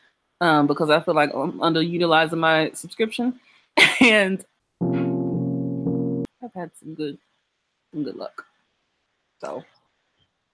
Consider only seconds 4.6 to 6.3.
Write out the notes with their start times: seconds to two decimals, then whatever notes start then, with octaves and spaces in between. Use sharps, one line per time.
4.81 C3 F3 A#3 C#4
5.33 C3 F3 A#3 C#4
5.85 C3 F3 A#3 C#4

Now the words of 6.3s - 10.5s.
I've had some good, some good luck. So,